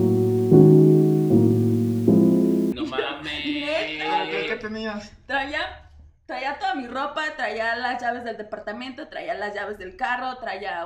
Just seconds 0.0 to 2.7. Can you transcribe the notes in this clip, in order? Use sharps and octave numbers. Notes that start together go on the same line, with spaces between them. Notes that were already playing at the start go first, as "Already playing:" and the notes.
Already playing: A2 F#3 A#3
D#3 G#3 C#4 F#4
A2 F#3 A#3
F3 G#3 C4 E4